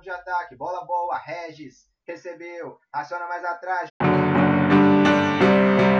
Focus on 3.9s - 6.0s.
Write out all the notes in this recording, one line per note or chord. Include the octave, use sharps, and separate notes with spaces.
F#1 F#2 D3
F#1 F#2 D3
G2 D3 G3 D4
G2 D3 G3 D4
C2 C3 G3
C3 G3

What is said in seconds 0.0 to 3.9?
de ataque, bola boa, Regis recebeu, aciona mais atrás,